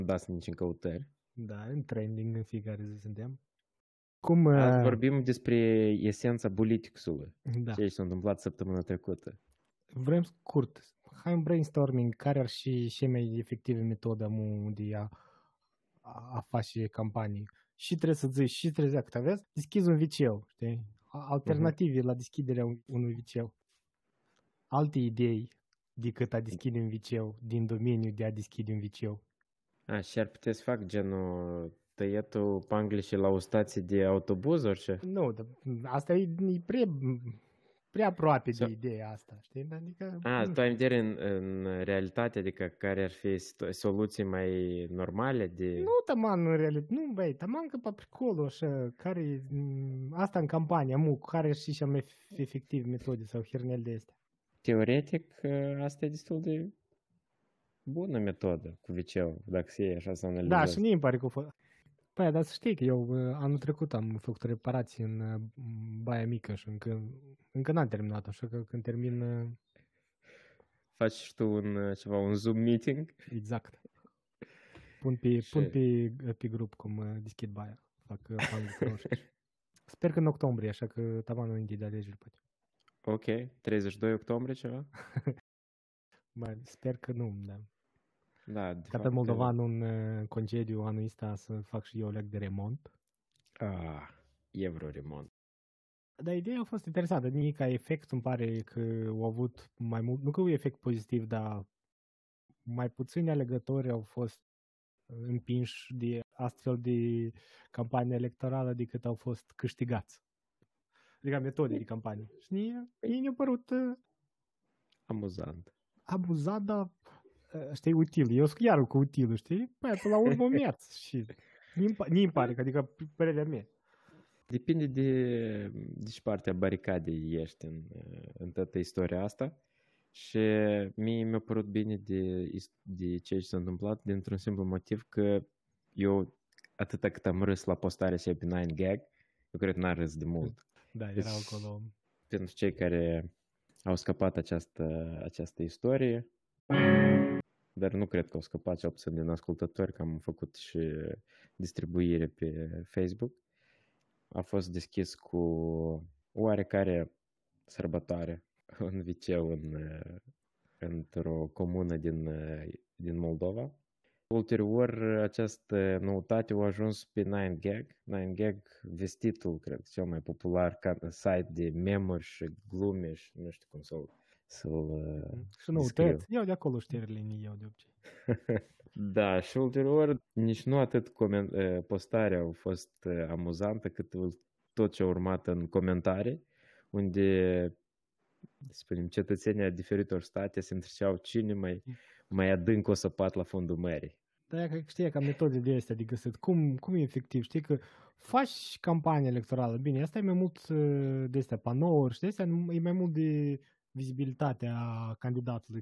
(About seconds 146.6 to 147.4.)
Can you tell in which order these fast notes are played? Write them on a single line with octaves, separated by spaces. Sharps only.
C#3 F#3 G#2